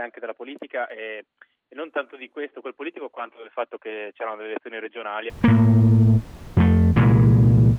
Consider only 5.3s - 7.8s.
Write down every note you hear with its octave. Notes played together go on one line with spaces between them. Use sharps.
A2 A#3
F2 A3
C2 A#2 E3 G#3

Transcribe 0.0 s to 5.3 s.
anche della politica e, e, non tanto di questo, quel politico, quanto del fatto che c'erano delle elezioni regionali,